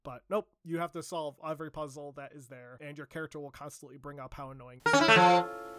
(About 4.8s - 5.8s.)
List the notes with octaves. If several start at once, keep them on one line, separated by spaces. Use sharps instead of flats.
A#4
C#4
E4
A3
F3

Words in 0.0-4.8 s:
but nope, you have to solve every puzzle that is there, and your character will constantly bring up how annoying